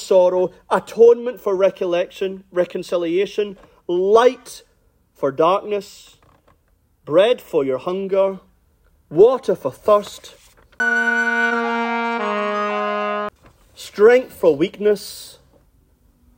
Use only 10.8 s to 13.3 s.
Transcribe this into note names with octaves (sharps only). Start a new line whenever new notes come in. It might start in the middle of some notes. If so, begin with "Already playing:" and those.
Already playing: A#3 F#6
A#3 F6
G#5
A#5
F#5
A#5
G#3 C#6
C#6
D#6
F#5
F5
F#5
F5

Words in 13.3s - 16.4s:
strength for weakness,